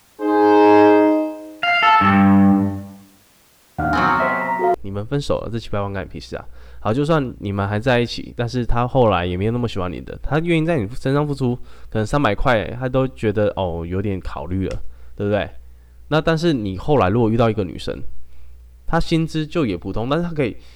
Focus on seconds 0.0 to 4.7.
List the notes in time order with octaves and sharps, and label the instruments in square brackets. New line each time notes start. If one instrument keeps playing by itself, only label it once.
[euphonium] D#4 [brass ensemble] G#4 C5
[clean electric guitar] F5
A4
G2
[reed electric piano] D#2 D4 F5 [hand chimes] F#5 F6
[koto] F#3 B3 C4 [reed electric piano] G#5
[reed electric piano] C5 E5 [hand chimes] B6
[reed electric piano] A#5
[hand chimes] F#4 A4 F5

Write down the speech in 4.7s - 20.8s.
你们分手了，这七八万干你屁事啊？好，就算你们还在一起，但是他后来也没有那么喜欢你的，他愿意在你身上付出，可能三百块，他都觉得哦有点考虑了，对不对？那但是你后来如果遇到一个女生，她薪资就也普通，但是她可以